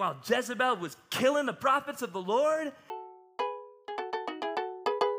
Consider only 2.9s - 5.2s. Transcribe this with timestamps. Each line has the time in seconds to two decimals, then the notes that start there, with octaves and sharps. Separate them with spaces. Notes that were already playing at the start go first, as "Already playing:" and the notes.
Already playing: F#4 A4
3.39 G#4 B4
3.88 G#4
3.98 F#4 A4
4.13 F#4 A4
4.27 D#4 F#4
4.42 E4 G#4
4.57 F#4 A4
4.86 G#4 B4
5.01 G#4 B4